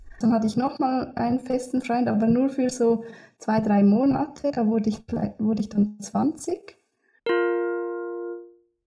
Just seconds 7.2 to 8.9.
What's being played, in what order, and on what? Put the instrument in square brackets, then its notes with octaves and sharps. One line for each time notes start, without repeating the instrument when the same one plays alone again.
[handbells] F4 A#4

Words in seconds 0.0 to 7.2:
Dann hatte ich nochmal einen festen Freund, aber nur für so zwei, drei Monate. Da wurde ich, wurde ich dann 20.